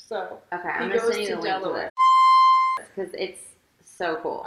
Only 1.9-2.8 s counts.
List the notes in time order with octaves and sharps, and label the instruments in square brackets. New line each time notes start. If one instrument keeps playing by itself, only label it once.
[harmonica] C6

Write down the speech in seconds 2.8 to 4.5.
this because it's so cool.